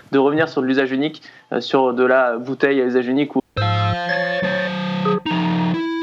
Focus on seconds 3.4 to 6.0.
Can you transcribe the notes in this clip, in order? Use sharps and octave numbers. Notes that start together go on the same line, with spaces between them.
G#2 C5 F5 E6
C#5 A6
F#3 C5
G#4
F3 D#4 A#5
E4